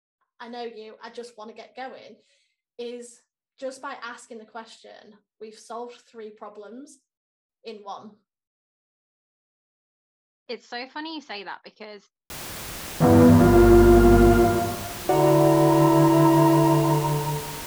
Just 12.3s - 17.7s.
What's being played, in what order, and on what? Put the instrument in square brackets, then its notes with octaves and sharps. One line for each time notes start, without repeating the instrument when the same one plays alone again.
[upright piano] G#1 E2 G2 [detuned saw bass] E3 [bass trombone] B3
[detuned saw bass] G1 [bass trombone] A#2 [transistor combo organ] F4
[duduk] D3 [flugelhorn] E4 [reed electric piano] F#4 D5 F#5 [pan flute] A#5